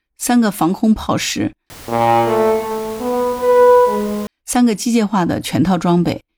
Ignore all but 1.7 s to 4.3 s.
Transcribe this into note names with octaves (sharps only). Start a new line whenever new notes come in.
A#2
A3
A3
B3
B4
G#3